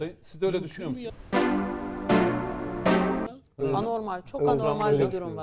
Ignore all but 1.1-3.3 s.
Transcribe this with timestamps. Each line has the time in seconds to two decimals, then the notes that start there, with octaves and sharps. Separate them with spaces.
1.33 G3 B3 D4 F4
2.09 B2 F#3 A3 D4 F4
2.86 F#3 A3 C4 D#4 G4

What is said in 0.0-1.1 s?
Sayın- siz de öyle Mümkün düşünüyor ya?